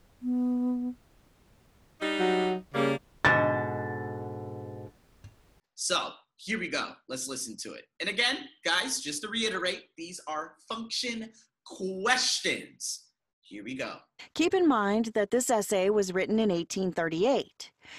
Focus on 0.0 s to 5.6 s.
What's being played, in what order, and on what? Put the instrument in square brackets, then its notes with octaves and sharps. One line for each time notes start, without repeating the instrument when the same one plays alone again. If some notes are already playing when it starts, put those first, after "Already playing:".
[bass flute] B3
[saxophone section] G3 D4 D#4
[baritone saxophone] F#3
[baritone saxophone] C#3 [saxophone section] G3 A#3
[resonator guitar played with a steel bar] G#2 B2 D3 [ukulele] D#5 [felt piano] A6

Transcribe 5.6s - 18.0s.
So here we go. Let's listen to it. And again, guys, just to reiterate, these are function questions. Here we go. Keep in mind that this essay was written in 1838,